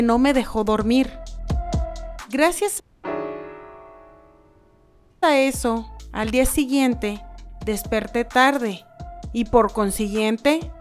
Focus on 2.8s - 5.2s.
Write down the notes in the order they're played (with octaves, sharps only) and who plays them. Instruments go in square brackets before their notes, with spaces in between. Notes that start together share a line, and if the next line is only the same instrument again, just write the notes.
[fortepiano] D#3 F#3 D4 E4 G#4